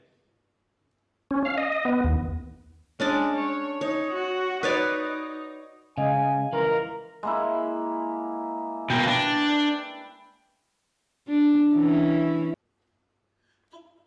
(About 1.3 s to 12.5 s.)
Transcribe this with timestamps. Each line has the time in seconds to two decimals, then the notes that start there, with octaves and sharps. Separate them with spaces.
1.31 C#4
1.45 F5
1.58 D#5
1.85 B3
2.04 D#2
3.00 G#3 C#4 D4 D5
3.36 C#5
3.81 D#4 C#5
4.13 F#4
4.63 D#4 B4 C#5 D5
5.97 C#3 G#3 D#5 F5 G#5
6.53 E3 F4 A#4
7.23 G#3 A#3 E4
8.90 B2 A#3 B4 G5
9.08 D4
11.28 D4
11.73 E3 C#4 E4